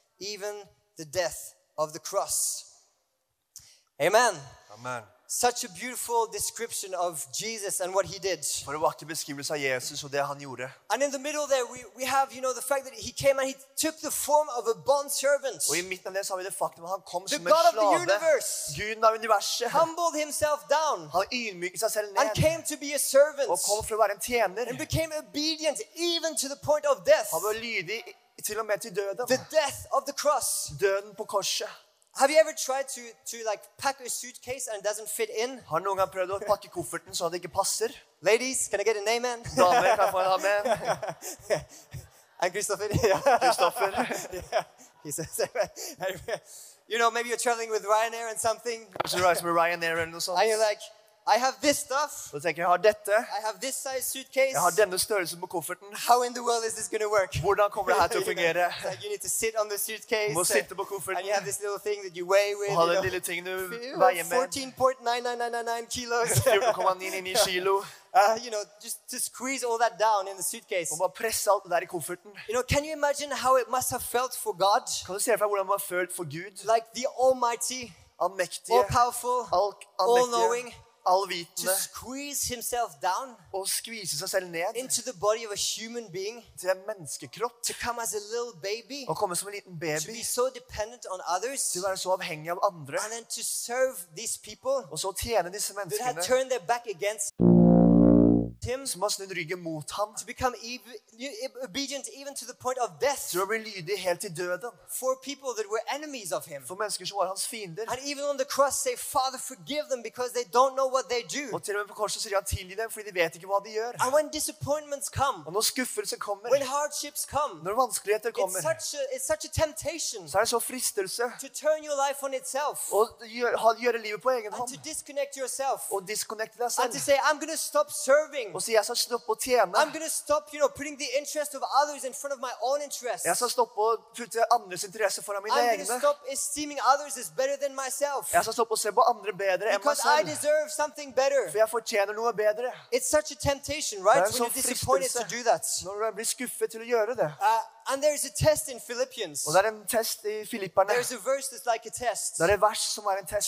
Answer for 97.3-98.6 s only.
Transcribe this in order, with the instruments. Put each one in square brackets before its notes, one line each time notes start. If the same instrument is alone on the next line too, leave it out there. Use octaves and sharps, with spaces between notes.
[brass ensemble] A#1